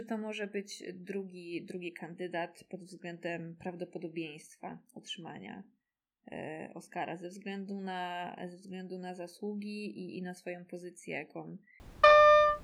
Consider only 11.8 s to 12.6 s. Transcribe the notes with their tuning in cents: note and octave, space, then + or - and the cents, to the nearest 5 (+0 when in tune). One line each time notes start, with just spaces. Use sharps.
D5 +35